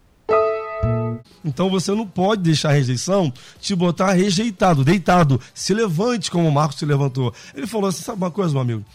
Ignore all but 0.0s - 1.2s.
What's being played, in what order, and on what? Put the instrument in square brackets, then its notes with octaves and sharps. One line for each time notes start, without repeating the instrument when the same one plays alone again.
[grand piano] A4 E5 D#6
[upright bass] A#2